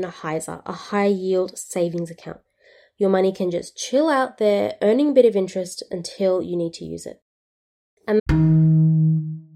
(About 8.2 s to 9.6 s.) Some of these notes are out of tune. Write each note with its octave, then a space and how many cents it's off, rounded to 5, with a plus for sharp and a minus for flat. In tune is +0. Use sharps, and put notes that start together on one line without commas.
D#3 +35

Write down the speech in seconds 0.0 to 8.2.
a HISA, a high yield savings account. Your money can just chill out there, earning a bit of interest until you need to use it. And